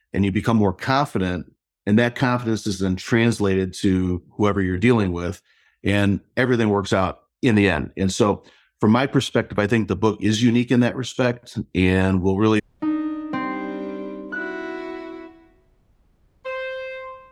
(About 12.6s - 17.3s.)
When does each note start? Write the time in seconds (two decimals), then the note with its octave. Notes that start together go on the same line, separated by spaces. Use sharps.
12.82 D4 D#4
13.33 G3 C4 D4
14.32 E4 F#4 F#6
16.45 C5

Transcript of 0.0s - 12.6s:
and you become more confident and that confidence is then translated to whoever you're dealing with and everything works out in the end. And so from my perspective, I think the book is unique in that respect and will really